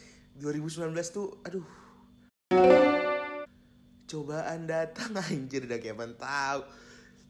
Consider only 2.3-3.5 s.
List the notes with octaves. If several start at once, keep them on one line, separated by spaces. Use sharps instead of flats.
F#3
F#4
C4
D4